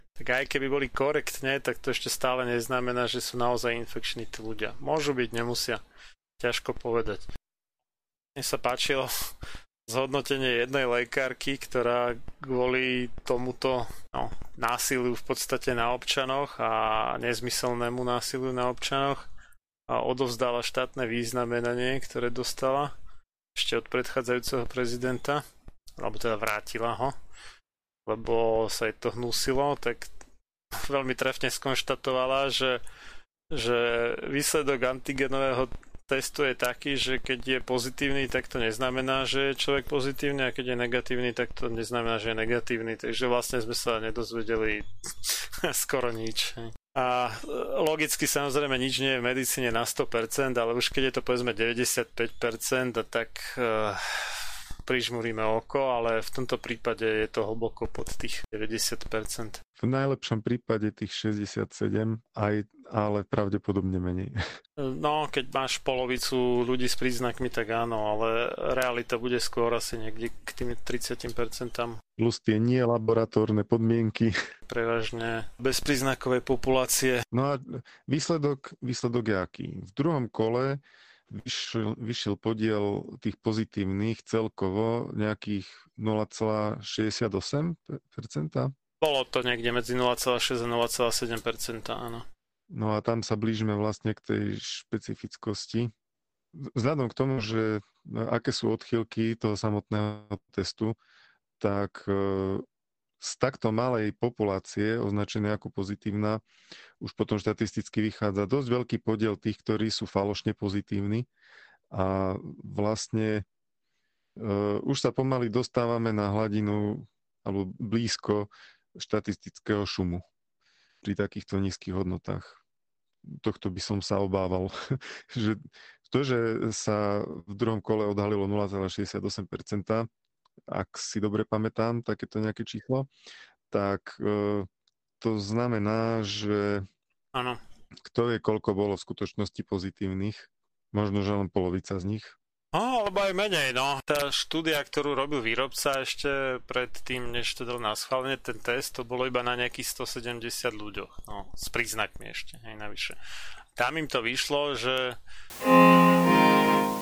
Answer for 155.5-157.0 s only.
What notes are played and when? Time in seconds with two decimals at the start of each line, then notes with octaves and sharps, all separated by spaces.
155.62 F3 G#3 C4
156.22 D#3 G#3 C4 F4 A#4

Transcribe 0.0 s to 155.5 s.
tak aj keby boli korektne, tak to ešte stále neznamená, že sú naozaj infekční tí ľudia. Môžu byť, nemusia. Ťažko povedať. Mne sa páčilo zhodnotenie jednej lekárky, ktorá kvôli tomuto no, násiliu v podstate na občanoch a nezmyselnému násiliu na občanoch a odovzdala štátne významenanie, ktoré dostala ešte od predchádzajúceho prezidenta, alebo teda vrátila ho lebo sa jej to hnusilo, tak veľmi trefne skonštatovala, že, že výsledok antigenového testu je taký, že keď je pozitívny, tak to neznamená, že je človek pozitívny a keď je negatívny, tak to neznamená, že je negatívny. Takže vlastne sme sa nedozvedeli skoro nič. A logicky samozrejme nič nie je v medicíne na 100%, ale už keď je to povedzme 95%, tak uh, prižmuríme oko, ale v tomto prípade je to hlboko pod tých 90%. V najlepšom prípade tých 67, aj, ale pravdepodobne menej. No, keď máš polovicu ľudí s príznakmi, tak áno, ale realita bude skôr asi niekde k tým 30%. Plus tie nie laboratórne podmienky. Prevažne bezpríznakovej populácie. No a výsledok, výsledok je aký? V druhom kole vyšiel, vyšiel podiel tých pozitívnych celkovo nejakých 0,68%. Bolo to niekde medzi 0,6 a 0,7%, áno. No a tam sa blížime vlastne k tej špecifickosti vzhľadom k tomu, že aké sú odchýlky toho samotného testu, tak z takto malej populácie, označenej ako pozitívna, už potom štatisticky vychádza dosť veľký podiel tých, ktorí sú falošne pozitívni a vlastne uh, už sa pomaly dostávame na hladinu alebo blízko štatistického šumu pri takýchto nízkych hodnotách. Tohto by som sa obával. že to, že sa v druhom kole odhalilo 0,68%, ak si dobre pamätám, takéto nejaké číslo, tak e, to znamená, že Áno. kto vie, koľko bolo v skutočnosti pozitívnych, možno, že len polovica z nich. No, alebo aj menej, no. Tá štúdia, ktorú robil výrobca ešte pred tým, než to dal na schválenie, ten test, to bolo iba na nejakých 170 ľuďoch, no, s príznakmi ešte, aj navyše. Tam im to vyšlo, že